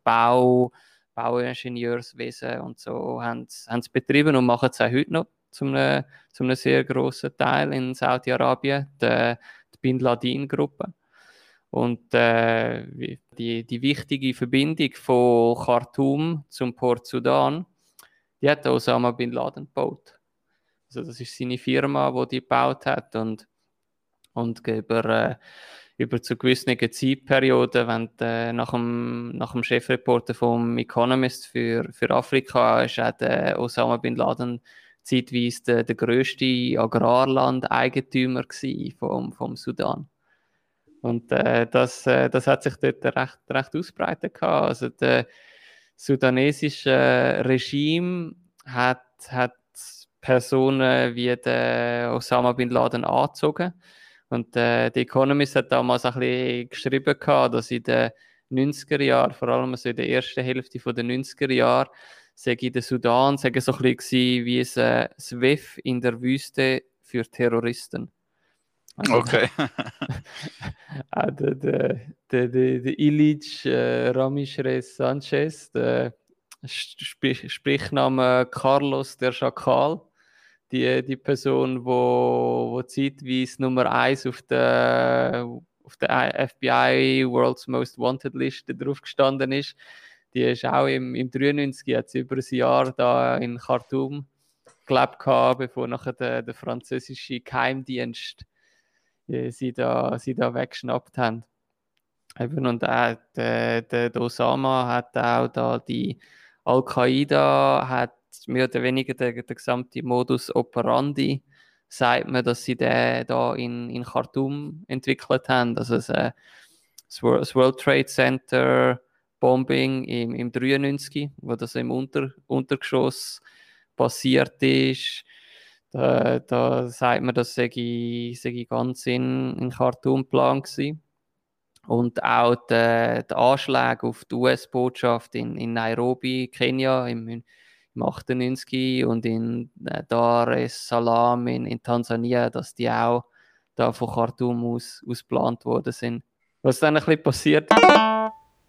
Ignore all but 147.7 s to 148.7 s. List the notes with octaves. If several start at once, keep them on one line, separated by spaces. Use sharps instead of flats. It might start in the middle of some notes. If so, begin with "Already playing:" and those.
A3
A#4
F#4
D4
A3